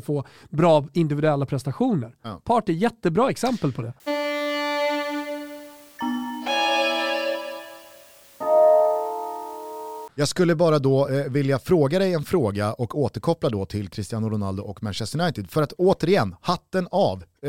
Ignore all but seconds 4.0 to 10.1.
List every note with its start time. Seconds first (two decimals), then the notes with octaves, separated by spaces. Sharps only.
4.08 D4
5.99 B3 A#5 A6
6.46 E4 C#5 D5 G#5
6.99 C#5
8.40 D#4 F4 A4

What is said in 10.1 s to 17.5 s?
Jag skulle bara då eh, vilja fråga dig en fråga och återkoppla då till Cristiano Ronaldo och Manchester United. För att återigen, hatten av